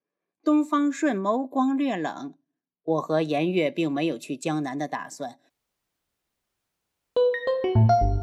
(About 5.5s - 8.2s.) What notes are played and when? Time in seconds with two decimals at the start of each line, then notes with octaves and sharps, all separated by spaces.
7.16 B4
7.34 A#6
7.47 C5
7.64 F#4
7.75 A2
7.89 F5
8.01 G1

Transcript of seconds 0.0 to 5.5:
东方顺眸光略冷，我和颜月并没有去江南的打算。